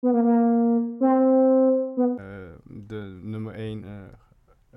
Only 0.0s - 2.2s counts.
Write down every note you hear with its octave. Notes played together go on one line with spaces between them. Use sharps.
B3
A#3
A#3
C4
B3